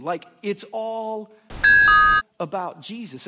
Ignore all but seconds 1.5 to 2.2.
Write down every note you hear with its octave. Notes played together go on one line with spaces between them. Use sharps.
G6 G#6
D#6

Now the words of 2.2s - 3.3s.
about Jesus.